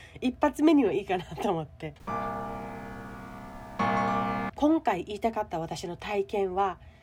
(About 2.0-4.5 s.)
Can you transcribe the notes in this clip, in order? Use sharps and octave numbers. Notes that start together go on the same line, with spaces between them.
C2 A#2 D6
C2 A#2 C#6
C#6
D6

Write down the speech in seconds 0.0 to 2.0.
一発目にはいいかなと思って。